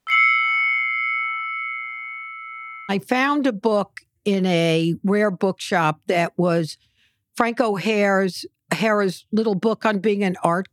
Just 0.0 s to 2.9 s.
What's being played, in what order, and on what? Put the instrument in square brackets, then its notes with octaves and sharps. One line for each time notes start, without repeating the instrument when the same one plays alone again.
[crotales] E6 C7 C#7 F#7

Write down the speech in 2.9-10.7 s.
I found a book in a rare bookshop that was Frank O'Hara's Hara's little book on being an art